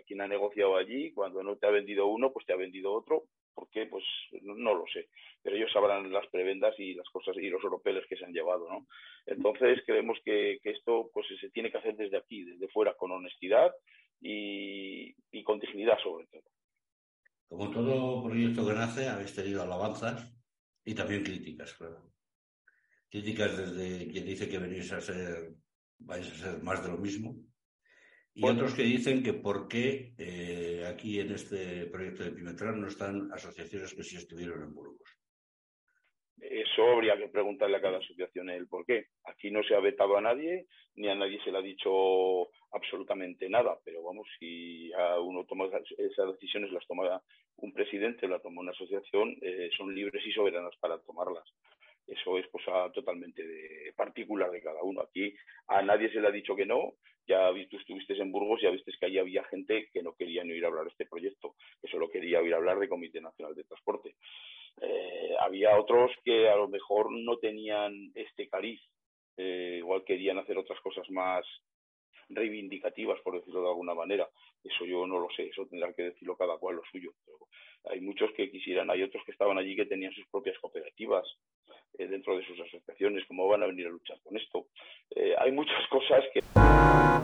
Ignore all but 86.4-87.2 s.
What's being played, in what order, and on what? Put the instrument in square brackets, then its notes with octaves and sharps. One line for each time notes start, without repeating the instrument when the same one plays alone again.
[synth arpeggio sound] G#1 [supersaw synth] B2 D3 D#3 [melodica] C#4 F4 B4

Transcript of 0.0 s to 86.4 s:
¿Quién ha negociado allí? Cuando no te ha vendido uno, pues te ha vendido otro. ¿Por qué? Pues no, lo sé. Pero ellos sabrán las prebendas y las cosas y los europeos que se han llevado, ¿no? Entonces creemos que, esto pues se tiene que hacer desde aquí, desde fuera, con honestidad y, y con dignidad sobre todo. Como todo proyecto que nace, habéis tenido alabanzas y también críticas, claro. Críticas desde quien dice que venís a ser, vais a ser más de lo mismo, y otros que dicen que por qué eh, aquí en este proyecto de Pimetral no están asociaciones que sí estuvieron en Burgos. Eso habría que preguntarle a cada asociación el por qué. Aquí no se ha vetado a nadie, ni a nadie se le ha dicho absolutamente nada, pero vamos, si a uno toma esas decisiones, las toma un presidente, las toma una asociación, eh, son libres y soberanas para tomarlas. Eso es cosa totalmente de, particular de cada uno. Aquí a nadie se le ha dicho que no. Ya tú estuviste en Burgos, ya viste que ahí había gente que no quería ni oír hablar de este proyecto, que solo quería oír hablar de Comité Nacional de Transporte. Eh, había otros que a lo mejor no tenían este cariz, eh, igual querían hacer otras cosas más reivindicativas, por decirlo de alguna manera. Eso yo no lo sé, eso tendrá que decirlo cada cual lo suyo. hay muchos que quisieran, hay otros que estaban allí que tenían sus propias cooperativas, eh, dentro de sus asociaciones, cómo van a venir a luchar con esto. Eh, hay muchas cosas que